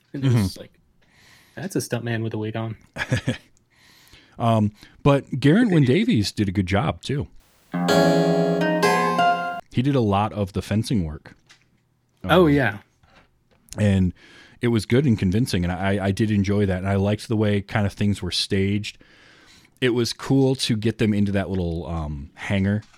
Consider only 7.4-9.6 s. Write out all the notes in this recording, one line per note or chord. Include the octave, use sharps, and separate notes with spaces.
F2
E2 C#4
D#4
B3 G#4 C5
F5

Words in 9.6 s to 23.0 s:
He did a lot of the fencing work. oh, yeah. and it was good and convincing and I, I did enjoy that and i liked the way kind of things were staged it was cool to get them into that little um, hangar